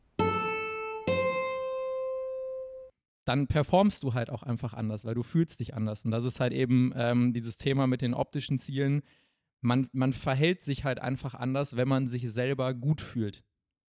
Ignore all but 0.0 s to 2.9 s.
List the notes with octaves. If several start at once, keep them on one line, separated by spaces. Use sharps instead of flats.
A4
C5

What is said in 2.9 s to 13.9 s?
dann performst du halt auch einfach anders, weil du fühlst dich anders. Und das ist halt eben ähm, dieses Thema mit den optischen Zielen. Man, man verhält sich halt einfach anders, wenn man sich selber gut fühlt.